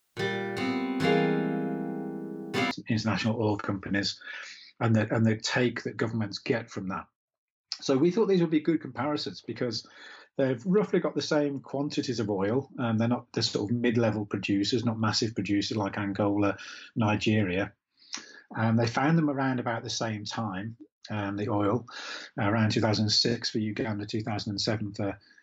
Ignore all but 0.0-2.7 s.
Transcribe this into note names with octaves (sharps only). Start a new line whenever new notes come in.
A#2 G3
B3 C4
E3 G3 G#3 A#3 F5
G3 B3 C4 E4 D5 F5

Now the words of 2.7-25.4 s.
international oil companies, and the and the take that governments get from that. So we thought these would be good comparisons because they've roughly got the same quantities of oil. and they're not the sort of mid-level producers, not massive producers like Angola, Nigeria. Um, they found them around about the same time, um, the oil, around 2006 for Uganda, 2007 for